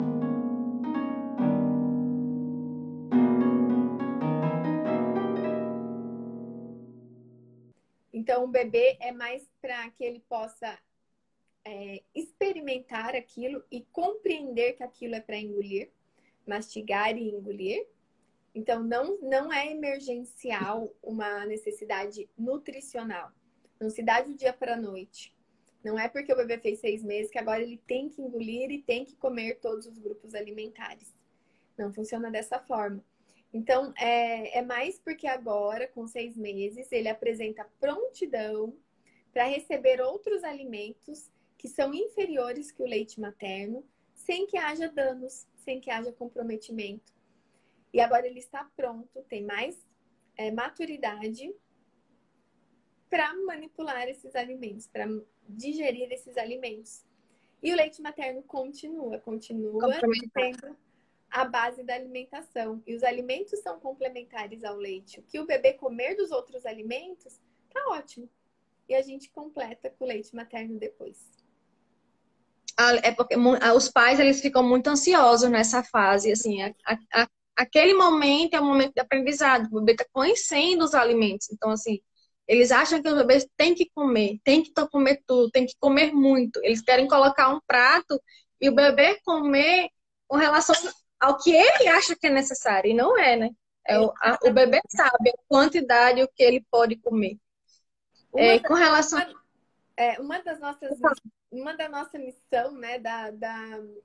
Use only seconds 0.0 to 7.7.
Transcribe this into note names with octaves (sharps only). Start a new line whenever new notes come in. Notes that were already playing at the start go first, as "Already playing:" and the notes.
Already playing: G#2 D#3 A#3 B3
C#4
D#4
C#4
G2 D#3 G3 B3
E2 B2 A#3 B3
C#4
B3
C#4
D#3 D#4
E3 E4
D#4 D#5
E2 B2 A#3 E4 E5
G4 G5
D#5
E4 E5